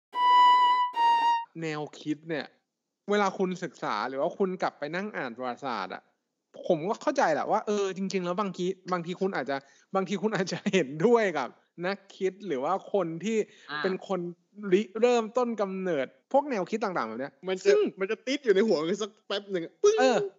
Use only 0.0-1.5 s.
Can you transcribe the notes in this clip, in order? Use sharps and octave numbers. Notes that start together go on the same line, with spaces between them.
B5
A#5